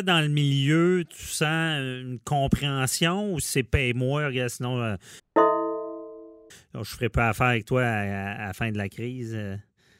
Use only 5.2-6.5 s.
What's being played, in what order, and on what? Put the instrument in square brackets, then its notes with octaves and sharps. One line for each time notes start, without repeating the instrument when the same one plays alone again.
[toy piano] E4 A4 D#5 E5 C6